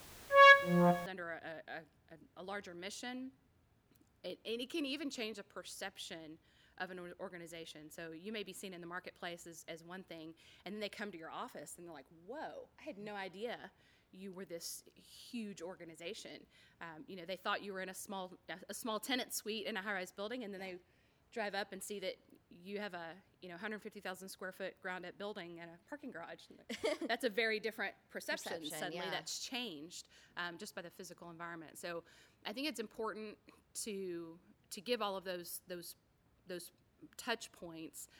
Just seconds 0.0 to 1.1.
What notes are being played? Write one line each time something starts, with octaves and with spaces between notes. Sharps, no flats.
C#5
F3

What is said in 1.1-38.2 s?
under a, a, a, a larger mission? It, and it can even change the perception of an organization. So you may be seen in the marketplace as, as one thing, and then they come to your office and they're like, whoa, I had no idea you were this huge organization. Um, you know, they thought you were in a small, a small tenant suite in a high-rise building, and then they drive up and see that you have a you know 150,000 square foot ground up building and a parking garage. That's a very different perception. Perception, Suddenly, yeah. that's changed um, just by the physical environment. So, I think it's important to to give all of those those those touch points,